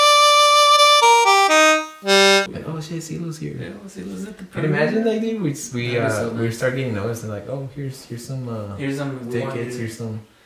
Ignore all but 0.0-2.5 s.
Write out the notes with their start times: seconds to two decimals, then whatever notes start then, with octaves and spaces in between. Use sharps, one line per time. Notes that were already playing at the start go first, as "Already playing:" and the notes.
Already playing: D5
0.78 D5
1.02 A#4
1.26 G4
1.49 D#4
2.05 G3